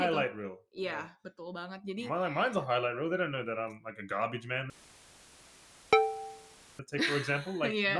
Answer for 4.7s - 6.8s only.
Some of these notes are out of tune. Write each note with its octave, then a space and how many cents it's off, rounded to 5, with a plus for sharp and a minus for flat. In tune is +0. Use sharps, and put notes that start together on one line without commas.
A4 +0 G5 +0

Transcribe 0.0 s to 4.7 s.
highlight reel Iya, betul banget. Jadi Mine, mine's a highlight reel they don't know that I'm like a garbage man